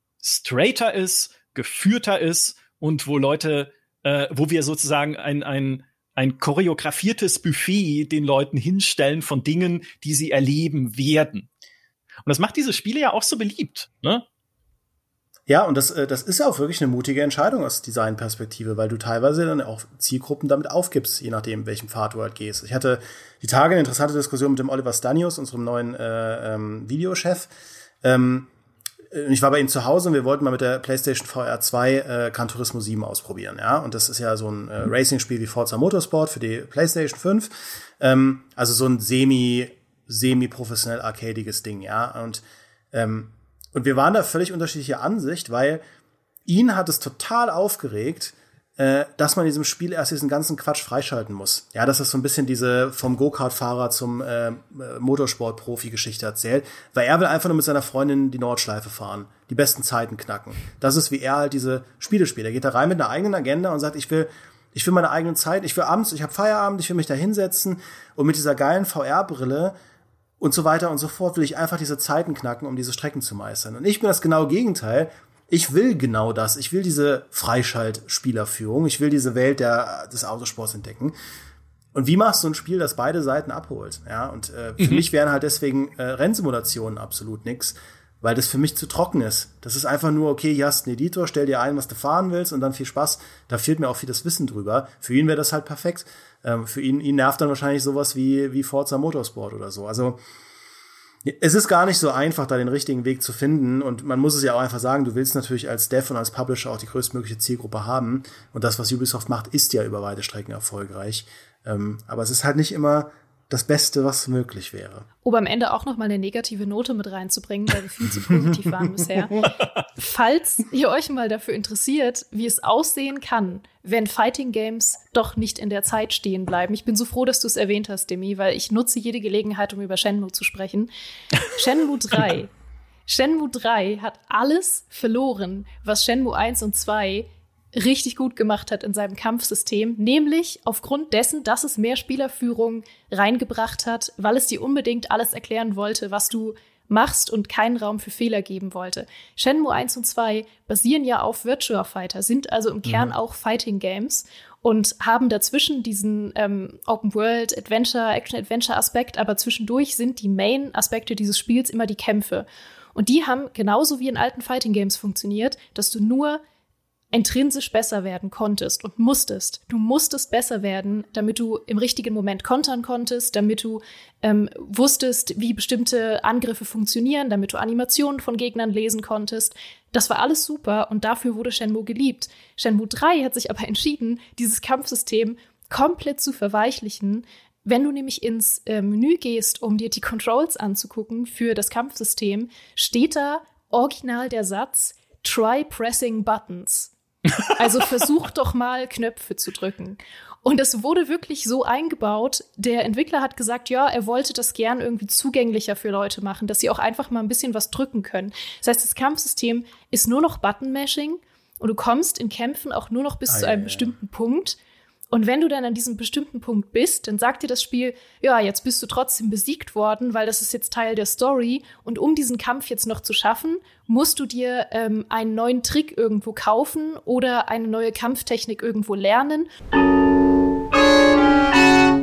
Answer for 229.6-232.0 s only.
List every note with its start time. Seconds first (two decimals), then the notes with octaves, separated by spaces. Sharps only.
229.73 F#2 A4 A#5 D#6
230.74 D3 D4 F4 G#4 C#5 D#6
231.16 C#4 G4
231.52 C#3 F#4 A5 B5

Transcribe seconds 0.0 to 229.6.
straighter ist, geführter ist und wo Leute, äh, wo wir sozusagen ein, ein, ein choreografiertes Buffet den Leuten hinstellen von Dingen, die sie erleben werden. Und das macht diese Spiele ja auch so beliebt, ne? Ja, und das, äh, das ist ja auch wirklich eine mutige Entscheidung aus Designperspektive, weil du teilweise dann auch Zielgruppen damit aufgibst, je nachdem, welchem Pfad du halt gehst. Ich hatte die Tage eine interessante Diskussion mit dem Oliver Stanius, unserem neuen äh, ähm, Videochef. Ähm, ich war bei ihm zu Hause und wir wollten mal mit der PlayStation VR 2 äh, Gran Turismo 7 ausprobieren, ja. Und das ist ja so ein äh, Racing-Spiel wie Forza Motorsport für die PlayStation 5. Ähm, also so ein semi semi-professionell arcadiges Ding, ja. Und, ähm, und wir waren da völlig unterschiedlicher Ansicht, weil ihn hat es total aufgeregt, äh, dass man in diesem Spiel erst diesen ganzen Quatsch freischalten muss. Ja, dass das so ein bisschen diese vom Go-Kart-Fahrer zum äh, Motorsport-Profi-Geschichte erzählt, weil er will einfach nur mit seiner Freundin die Nordschleife fahren, die besten Zeiten knacken. Das ist, wie er halt diese Spiele spielt. Er geht da rein mit einer eigenen Agenda und sagt, ich will ich will meine eigene Zeit, ich will abends, ich habe Feierabend, ich will mich da hinsetzen und mit dieser geilen VR-Brille und so weiter und so fort will ich einfach diese Zeiten knacken, um diese Strecken zu meistern. Und ich bin das genaue Gegenteil. Ich will genau das. Ich will diese Freischalt-Spielerführung. Ich will diese Welt der, des Autosports entdecken. Und wie machst du ein Spiel, das beide Seiten abholt? Ja, und äh, für mhm. mich wären halt deswegen äh, Rennsimulationen absolut nix, weil das für mich zu trocken ist. Das ist einfach nur, okay, hier hast einen Editor, stell dir ein, was du fahren willst und dann viel Spaß. Da fehlt mir auch viel das Wissen drüber. Für ihn wäre das halt perfekt. Ähm, für ihn, ihn nervt dann wahrscheinlich sowas wie, wie Forza Motorsport oder so. Also Es ist gar nicht so einfach, da den richtigen Weg zu finden. Und man muss es ja auch einfach sagen, du willst natürlich als Dev und als Publisher auch die größtmögliche Zielgruppe haben. Und das, was Ubisoft macht, ist ja über weite Strecken erfolgreich. Ähm, aber es ist halt nicht immer das Beste, was möglich wäre. Um am Ende auch noch mal eine negative Note mit reinzubringen, weil wir viel zu positiv waren bisher. Falls ihr euch mal dafür interessiert, wie es aussehen kann, wenn Fighting Games doch nicht in der Zeit stehen bleiben. Ich bin so froh, dass du es erwähnt hast, Demi, weil ich nutze jede Gelegenheit, um über Shenmue zu sprechen. Shenmue 3. Shenmue 3 hat alles verloren, was Shenmue 1 und 2 richtig gut gemacht hat in seinem Kampfsystem, nämlich aufgrund dessen, dass es mehr Spielerführung reingebracht hat, weil es dir unbedingt alles erklären wollte, was du machst und keinen Raum für Fehler geben wollte. Shenmue 1 und 2 basieren ja auf Virtua Fighter, sind also im Kern mhm. auch Fighting Games und haben dazwischen diesen ähm, Open World Adventure, Action Adventure Aspekt, aber zwischendurch sind die Main Aspekte dieses Spiels immer die Kämpfe. Und die haben genauso wie in alten Fighting Games funktioniert, dass du nur intrinsisch besser werden konntest und musstest. Du musstest besser werden, damit du im richtigen Moment kontern konntest, damit du ähm, wusstest, wie bestimmte Angriffe funktionieren, damit du Animationen von Gegnern lesen konntest. Das war alles super und dafür wurde Shenmue geliebt. Shenmue 3 hat sich aber entschieden, dieses Kampfsystem komplett zu verweichlichen. Wenn du nämlich ins äh, Menü gehst, um dir die Controls anzugucken für das Kampfsystem, steht da original der Satz, Try pressing buttons. Also versuch doch mal Knöpfe zu drücken. Und es wurde wirklich so eingebaut. Der Entwickler hat gesagt, ja, er wollte das gern irgendwie zugänglicher für Leute machen, dass sie auch einfach mal ein bisschen was drücken können. Das heißt, das Kampfsystem ist nur noch Button-Mashing und du kommst in Kämpfen auch nur noch bis ah, zu einem ja, bestimmten ja. Punkt. Und wenn du dann an diesem bestimmten Punkt bist, dann sagt dir das Spiel, ja, jetzt bist du trotzdem besiegt worden, weil das ist jetzt Teil der Story. Und um diesen Kampf jetzt noch zu schaffen, musst du dir ähm, einen neuen Trick irgendwo kaufen oder eine neue Kampftechnik irgendwo lernen.